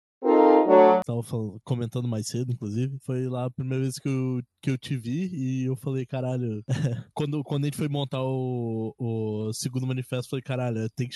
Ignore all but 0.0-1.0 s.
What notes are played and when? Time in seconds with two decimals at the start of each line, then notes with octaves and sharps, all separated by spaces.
0.23 C4 D#4 F4 G4 A4 A#4
0.66 F#3 A3 D4